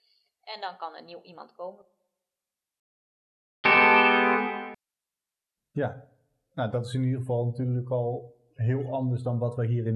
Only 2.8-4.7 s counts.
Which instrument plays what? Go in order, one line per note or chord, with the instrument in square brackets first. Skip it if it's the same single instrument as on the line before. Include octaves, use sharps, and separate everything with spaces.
[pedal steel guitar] G#3 B3 G4 A4